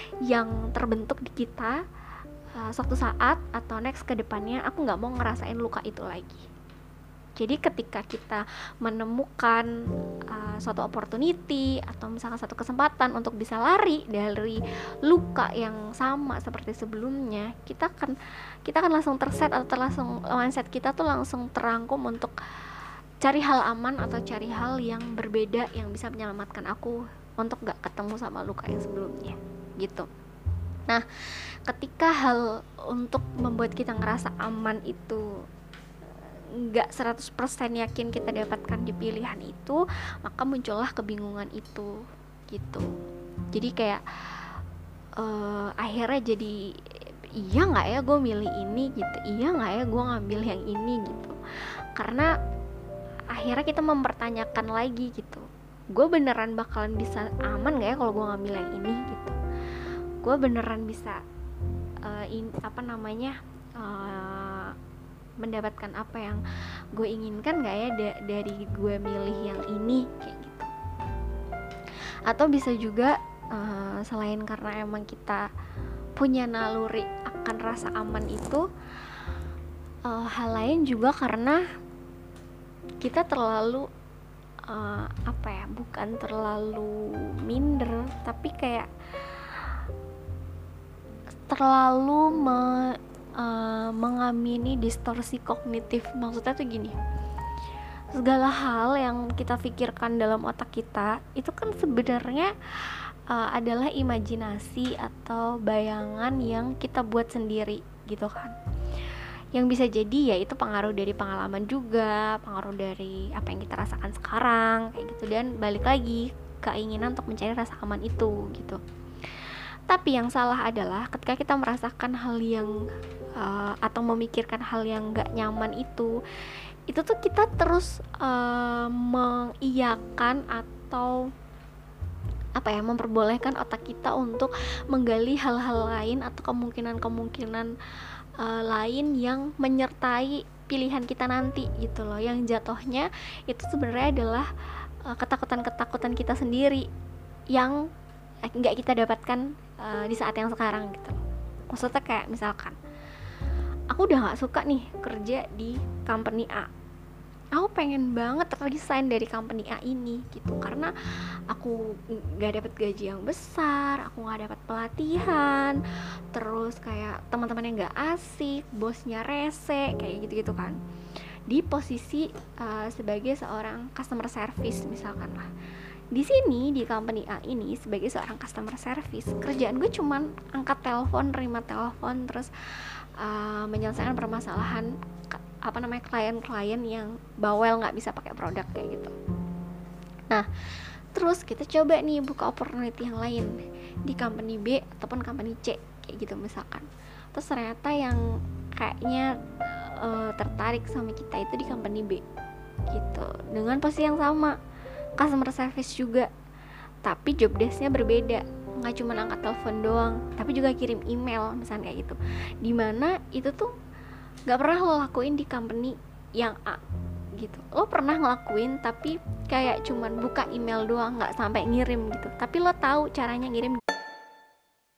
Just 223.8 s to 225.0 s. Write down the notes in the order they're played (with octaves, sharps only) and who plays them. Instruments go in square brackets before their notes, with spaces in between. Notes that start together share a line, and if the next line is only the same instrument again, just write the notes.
[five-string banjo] A5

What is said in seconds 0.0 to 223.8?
yang terbentuk di kita uh, suatu saat atau next ke depannya aku nggak mau ngerasain luka itu lagi. Jadi ketika kita menemukan uh, suatu opportunity atau misalkan satu kesempatan untuk bisa lari dari luka yang sama seperti sebelumnya, kita akan kita akan langsung terset atau langsung mindset kita tuh langsung terangkum untuk cari hal aman atau cari hal yang berbeda yang bisa menyelamatkan aku untuk gak ketemu sama luka yang sebelumnya gitu. Nah, ketika hal untuk membuat kita ngerasa aman itu nggak 100% yakin kita dapatkan di pilihan itu maka muncullah kebingungan itu gitu. Jadi kayak uh, akhirnya jadi iya nggak ya gue milih ini gitu. Iya nggak ya gue ngambil yang ini gitu. Karena akhirnya kita mempertanyakan lagi gitu. Gue beneran bakalan bisa aman gak ya kalau gue ngambil yang ini gitu? Gue beneran bisa uh, in, apa namanya uh, mendapatkan apa yang gue inginkan gak ya da dari gue milih yang ini kayak gitu. Atau bisa juga uh, selain karena emang kita punya naluri akan rasa aman itu uh, hal lain juga karena kita terlalu uh, apa ya bukan terlalu minder tapi kayak terlalu me uh, mengamini distorsi kognitif. Maksudnya tuh gini segala hal yang kita pikirkan dalam otak kita itu kan sebenarnya uh, adalah imajinasi atau bayangan yang kita buat sendiri gitu kan yang bisa jadi ya itu pengaruh dari pengalaman juga pengaruh dari apa yang kita rasakan sekarang kayak gitu. Dan balik lagi keinginan untuk mencari rasa aman itu gitu. Tapi yang salah adalah ketika kita merasakan hal yang uh, atau memikirkan hal yang gak nyaman itu itu tuh kita terus uh, mengiyakan atau apa ya memperbolehkan otak kita untuk menggali hal-hal lain atau kemungkinan-kemungkinan uh, lain yang menyertai pilihan kita nanti gitu loh. Yang jatuhnya itu sebenarnya adalah ketakutan-ketakutan uh, kita sendiri yang nggak kita dapatkan uh, di saat yang sekarang gitu. Maksudnya kayak misalkan aku udah nggak suka nih kerja di company A aku pengen banget resign dari company A ini gitu. Karena aku nggak dapat gaji yang besar aku nggak dapat pelatihan terus kayak teman-teman yang nggak asik bosnya rese kayak gitu gitu kan. Di posisi uh, sebagai seorang customer service misalkan lah. Di sini di company A ini sebagai seorang customer service kerjaan gue cuman angkat telepon terima telepon terus uh, menyelesaikan permasalahan apa namanya klien-klien yang bawel nggak bisa pakai produk kayak gitu. Nah terus kita coba nih buka opportunity yang lain di company B ataupun company C kayak gitu misalkan. Terus ternyata yang kayaknya uh, tertarik sama kita itu di company B gitu. Dengan posisi yang sama customer service juga. Tapi job desknya berbeda nggak cuma angkat telepon doang tapi juga kirim email misalnya kayak gitu. Di mana itu tuh nggak pernah lo lakuin di company yang A gitu. Lo pernah ngelakuin tapi kayak cuman buka email doang nggak sampai ngirim gitu. Tapi lo tahu caranya ngirim